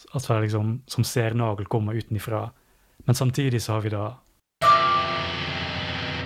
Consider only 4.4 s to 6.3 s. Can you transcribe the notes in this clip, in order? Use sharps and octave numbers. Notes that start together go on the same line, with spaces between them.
F2 B2 E5 D6 F6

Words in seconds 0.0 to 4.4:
Altså liksom, som ser Nagel komme utenfra. Men samtidig så har vi da